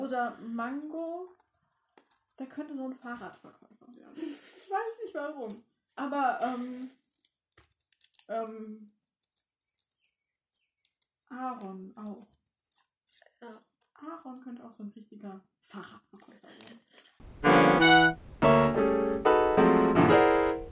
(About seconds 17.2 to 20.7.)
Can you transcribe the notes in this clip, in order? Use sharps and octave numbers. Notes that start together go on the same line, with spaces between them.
D3 F3 G3 A#3 B3 C#4
E3 F#5
D2 A#3 C#5 E5 C#6
G3 A3 C#4 G#4
D#4 F#4 G#4 A4 B4 B5
F3 F#3 G#3 A3 C4 F#4
G2 A#2 D3 E3 F3
E4 G#4 A#4 C5 D5 F#5